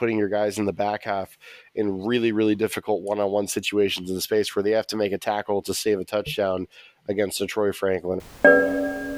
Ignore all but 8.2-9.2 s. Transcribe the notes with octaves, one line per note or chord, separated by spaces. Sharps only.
C#4 G#4 B4 D5